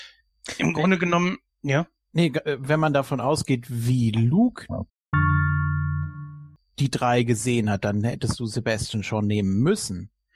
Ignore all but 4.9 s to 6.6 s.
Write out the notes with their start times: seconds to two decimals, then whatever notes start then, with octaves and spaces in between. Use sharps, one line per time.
5.13 F2 D3 C#6 F6 A6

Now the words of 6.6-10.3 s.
die drei gesehen hat, dann hättest du Sebastian schon nehmen müssen.